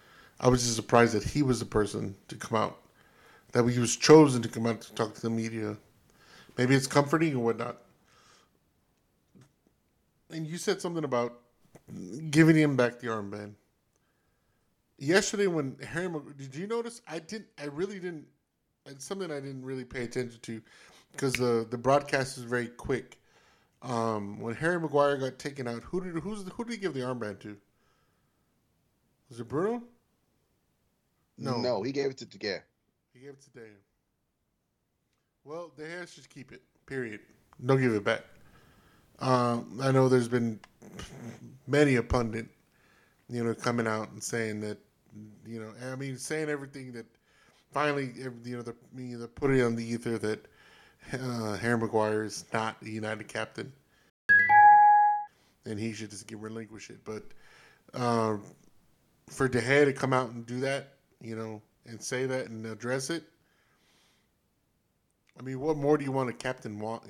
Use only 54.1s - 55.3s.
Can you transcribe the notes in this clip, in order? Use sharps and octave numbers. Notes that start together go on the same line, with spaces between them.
G#6
B6
G#5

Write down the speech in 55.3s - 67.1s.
and he should just get relinquish it. But uh, for De Gea to come out and do that, you know, and say that and address it, I mean, what more do you want a captain want?